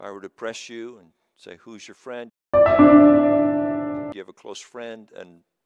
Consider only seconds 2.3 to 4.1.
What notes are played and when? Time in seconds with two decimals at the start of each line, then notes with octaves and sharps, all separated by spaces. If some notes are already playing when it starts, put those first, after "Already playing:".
2.54 D5
2.66 E5
2.79 D4 D5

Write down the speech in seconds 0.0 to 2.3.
I were to press you and say, Who's your friend?